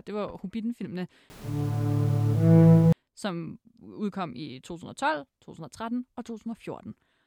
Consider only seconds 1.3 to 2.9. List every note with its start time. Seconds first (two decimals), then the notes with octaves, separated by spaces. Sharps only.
1.41 A2 D3
2.37 E3